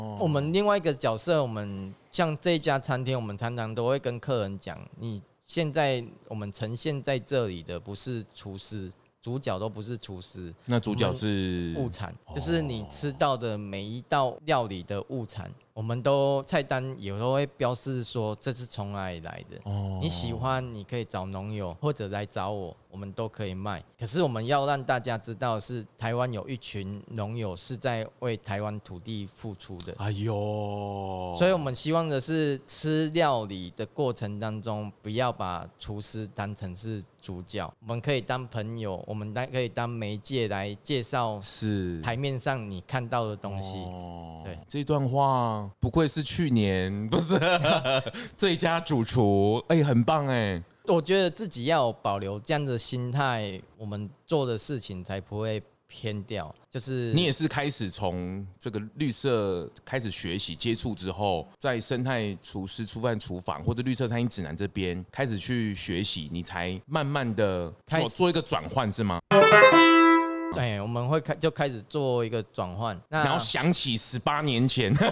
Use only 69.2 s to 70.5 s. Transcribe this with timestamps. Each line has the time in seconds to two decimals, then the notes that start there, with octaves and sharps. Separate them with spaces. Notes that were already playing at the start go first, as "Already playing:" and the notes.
69.31 G3
69.41 A4
69.51 G#3
69.62 C5
69.72 E4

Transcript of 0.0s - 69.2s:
我们另外一个角色，我们像这一家餐厅，我们常常都会跟客人讲，你。现在我们呈现在这里的不是厨师，主角都不是厨师，那主角是物产，就是你吃到的每一道料理的物产。我们都菜单有时候会标示说，这是从哪里来的。哦，你喜欢你可以找农友或者来找我，我们都可以卖。可是我们要让大家知道，是台湾有一群农友是在为台湾土地付出的。哎呦，所以我们希望的是吃料理的过程当中，不要把厨师当成是主角，我们可以当朋友，我们当可以当媒介来介绍是台面上你看到的东西。哦，对，这段话。不愧是去年 不是最佳主厨，哎、很棒哎！我觉得自己要保留这样的心态，我们做的事情才不会偏掉。就是你也是开始从这个绿色开始学习接触之后，在生态厨师出饭厨房或者绿色餐饮指南这边开始去学习，你才慢慢的做做一个转换是吗？